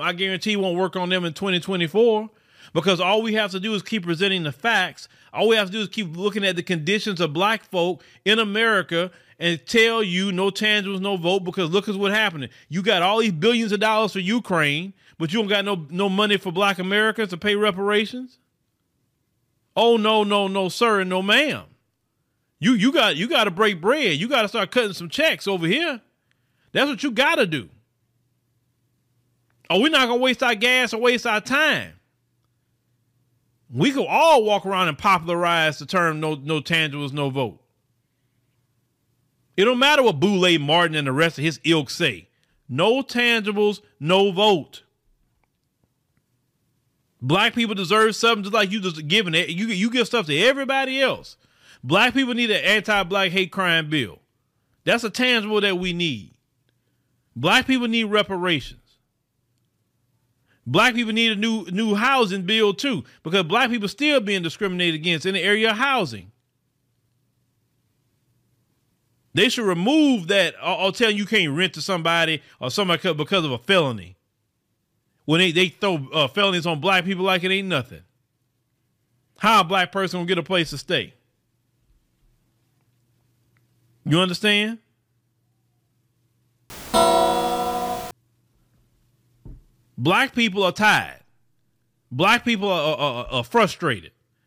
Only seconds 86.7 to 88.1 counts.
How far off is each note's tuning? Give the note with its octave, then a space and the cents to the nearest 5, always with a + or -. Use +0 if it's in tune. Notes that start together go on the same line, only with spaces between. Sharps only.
F#3 +0 B3 -35 E4 +30